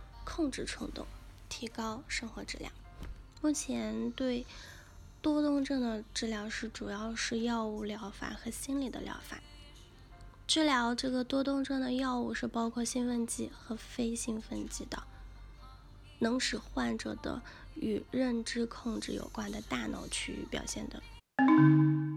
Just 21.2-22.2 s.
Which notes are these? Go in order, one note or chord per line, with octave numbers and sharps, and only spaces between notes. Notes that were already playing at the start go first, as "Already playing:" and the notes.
C4
D#4
D3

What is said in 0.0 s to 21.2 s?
控制冲动，提高生活质量。目前对多动症的治疗是主要是药物疗法和心理的疗法。治疗这个多动症的药物是包括兴奋剂和非兴奋剂的，能使患者的与认知控制有关的大脑区域表现得